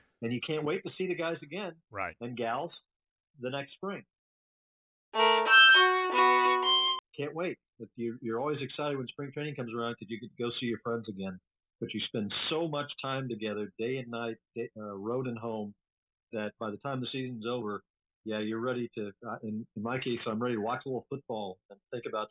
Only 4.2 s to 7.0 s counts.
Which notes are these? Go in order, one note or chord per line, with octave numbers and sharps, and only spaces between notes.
A3 A#4
E6 G6
F#4
B3 F#4
C6